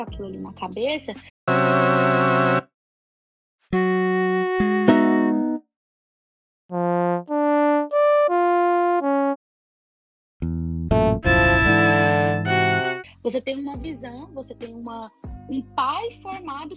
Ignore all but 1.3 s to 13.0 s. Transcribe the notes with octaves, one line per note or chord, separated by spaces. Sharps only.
C3 F#3 C#4 E5
F#3 F#4
G#3
B3 D#4 E5
F3
D4
D5
F4
C#4
E2
A1 F#2 A#2 A3
D1 B1 F#2 F3 E4 A5
G#2 D3 E3
C3 F#4 F#5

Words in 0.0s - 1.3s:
aquilo ali na cabeça,